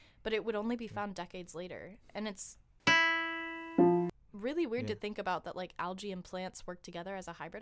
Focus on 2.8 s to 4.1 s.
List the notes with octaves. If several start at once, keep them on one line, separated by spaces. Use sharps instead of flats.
E4
F3